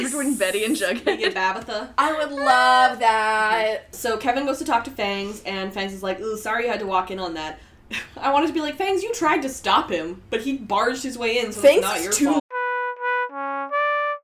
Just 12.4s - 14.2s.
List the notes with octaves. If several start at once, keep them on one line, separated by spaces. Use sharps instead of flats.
B4
B4
C#4
D5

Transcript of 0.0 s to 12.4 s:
is torn between Betty and You Jughead. get Babitha. I would love that. So Kevin goes to talk to Fangs, and Fangs is like, "Ooh, sorry you had to walk in on that." I wanted to be like, Fangs, you tried to stop him, but he barged his way in, so it's not your is too fault.